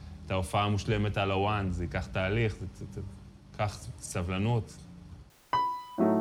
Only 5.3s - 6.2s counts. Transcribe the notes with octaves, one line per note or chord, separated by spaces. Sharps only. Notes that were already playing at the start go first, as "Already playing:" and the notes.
B5
A2 F#3 A3 D#4